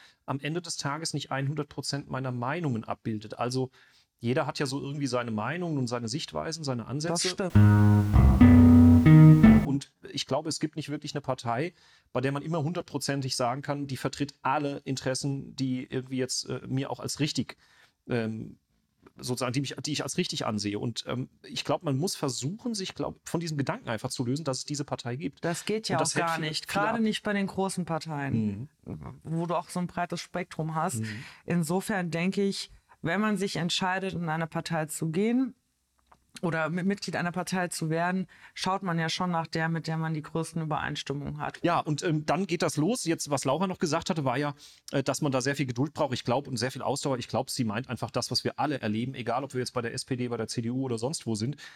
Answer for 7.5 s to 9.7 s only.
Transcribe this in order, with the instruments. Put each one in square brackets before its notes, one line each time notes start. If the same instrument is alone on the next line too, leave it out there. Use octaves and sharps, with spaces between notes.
[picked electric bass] G#2
D1 C2
F#2 B3
D#3
F#1 A3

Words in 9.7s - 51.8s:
Und ich glaube, es gibt nicht wirklich eine Partei, bei der man immer hundertprozentig sagen kann, die vertritt alle Interessen, die irgendwie jetzt äh, mir auch als richtig ähm, sozusagen, die, mich, die ich als richtig ansehe. Und ähm, ich glaube, man muss versuchen, sich glaub, von diesem Gedanken einfach zu lösen, dass es diese Partei gibt. Das geht ja auch gar nicht. Gerade nicht bei den großen Parteien, mhm. wo du auch so ein breites Spektrum hast. Mhm. Insofern denke ich, wenn man sich entscheidet, in eine Partei zu gehen, oder Mitglied einer Partei zu werden, schaut man ja schon nach der, mit der man die größten Übereinstimmungen hat. Ja, und ähm, dann geht das los. Jetzt, was Laura noch gesagt hatte, war ja, äh, dass man da sehr viel Geduld braucht. Ich glaube, und sehr viel Ausdauer. Ich glaube, sie meint einfach das, was wir alle erleben, egal ob wir jetzt bei der SPD, bei der CDU oder sonst wo sind.